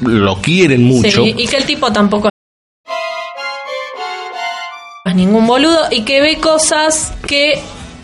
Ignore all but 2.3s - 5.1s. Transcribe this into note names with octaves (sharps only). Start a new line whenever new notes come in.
E5 F5 B5 C6 D#6
C#5 G#5 C6 F6 C7
C5 D5 C6 C#6
F#4 G#4 A4 F#5 C6 F6
F5 F#5 A5 A#5 C6 F#6
D6